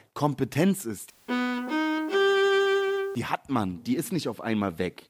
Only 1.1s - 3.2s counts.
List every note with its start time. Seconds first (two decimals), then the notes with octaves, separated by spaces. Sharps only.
1.29 B3
1.69 D#4
2.10 G4